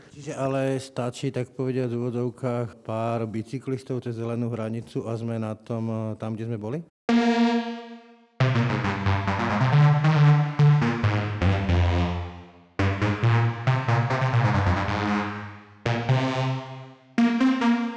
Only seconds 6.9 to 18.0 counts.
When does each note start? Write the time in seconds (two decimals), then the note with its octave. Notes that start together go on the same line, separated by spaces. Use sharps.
7.09 A#3
8.40 C3
8.55 A#2
8.69 G#2
8.84 G2
9.06 G2
9.27 G2
9.39 A#2
9.49 G#2
9.60 C3
9.72 D3
10.04 D#3
10.16 D3
10.59 D3
10.81 A#2
11.03 G#2
11.41 F2
11.47 G2
11.68 F2
12.79 G2
13.01 G#2
13.23 A#2
13.67 C3
13.88 A#2
14.10 C3
14.21 C3
14.33 A#2
14.44 G#2
14.54 G2
14.66 F2
14.76 G2
14.88 G#2
15.85 A#2
16.09 C3
17.18 A#3
17.40 C4
17.61 A#3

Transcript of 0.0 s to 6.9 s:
Čiže ale stačí, tak povediať v úvodovkách, pár bicyklistov cez zelenú hranicu a sme na tom, eh, tam, kde sme boli?